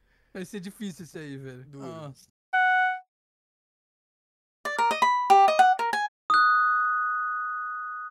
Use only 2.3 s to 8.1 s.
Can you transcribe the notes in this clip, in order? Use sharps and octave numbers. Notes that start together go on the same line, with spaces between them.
F#5
D5
A#4
D#5
B5
G4
D#5
F#5
A#4
G#5
D#6 F#6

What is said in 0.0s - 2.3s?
Vai ser difícil esse aí, velho. Duro, Nossa.